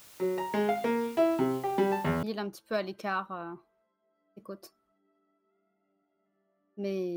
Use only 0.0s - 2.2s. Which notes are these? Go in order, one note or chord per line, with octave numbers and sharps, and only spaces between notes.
F#3
A#5
G#3
F5
A#3
E4
C3
G4
G3
A5
E2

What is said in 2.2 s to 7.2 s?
île un petit peu à l'écart euh, des côtes. Mais